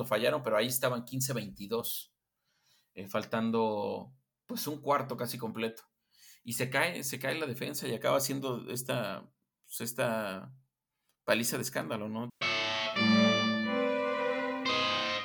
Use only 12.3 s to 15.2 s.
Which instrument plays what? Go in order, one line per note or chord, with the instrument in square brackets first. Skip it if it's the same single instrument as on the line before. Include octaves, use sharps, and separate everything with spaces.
[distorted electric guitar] C#5 E5
[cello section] A2 G3 [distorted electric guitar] D5
[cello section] C4 B4
[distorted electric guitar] C5 D#5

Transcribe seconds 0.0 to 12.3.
fallaron, pero ahí estaban 15-22. Eh, faltando pues un cuarto casi completo. Y se cae, se cae la defensa y acaba siendo esta, pues, esta paliza de escándalo, ¿no?